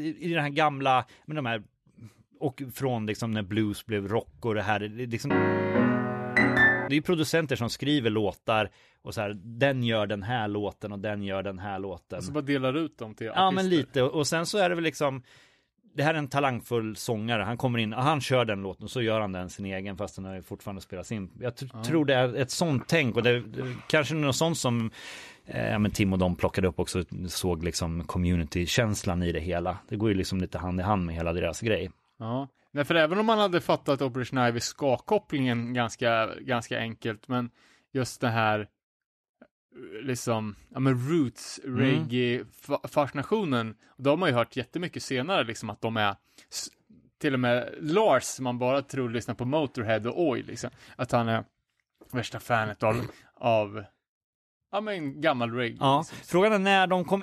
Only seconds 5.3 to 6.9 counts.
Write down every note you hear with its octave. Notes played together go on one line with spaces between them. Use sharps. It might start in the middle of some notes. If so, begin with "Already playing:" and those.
Already playing: G#2 D#3 F#3 C#4
B2 G#3 B3
B2 G#3 C#4 B6
A6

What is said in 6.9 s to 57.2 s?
det är ju producenter som skriver låtar och så här, den gör den här låten och den gör den här låten. Så bara delar ut dem till ja, men artister. lite, och sen så är det väl liksom, det här är en talangfull sångare, han kommer in, och han kör den låten och så gör han den sin egen fast den har ju fortfarande spelats in. Jag tr- tror det är ett sånt tänk och det, det kanske något sånt som eh, ja, men Tim och de plockade upp också, såg liksom community-känslan i det hela. Det går ju liksom lite hand i hand med hela deras grej. Ja, Nej, för även om man hade fattat Operation Ivy ska-kopplingen ganska, ganska enkelt, men just det här liksom, ja men roots, Mm. reggae, fa- fascinationen, då har man ju hört jättemycket senare liksom att de är till och med Lars, som man bara tror lyssnar på Motorhead och Oi, liksom, att han är värsta fanet av, av ja men gammal reggae. Ja, liksom. frågan är när de kom